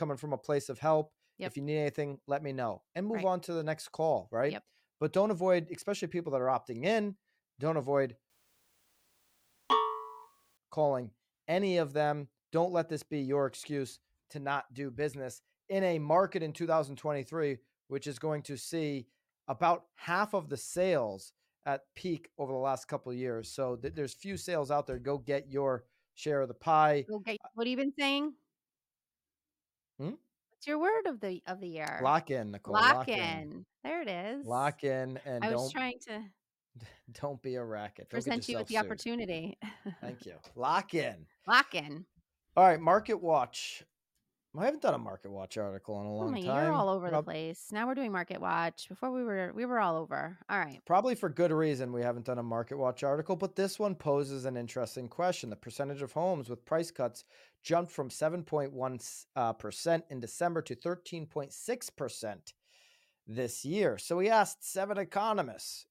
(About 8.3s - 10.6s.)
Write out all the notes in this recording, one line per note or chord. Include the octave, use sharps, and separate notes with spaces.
A4 A#5 B5 C#6 D6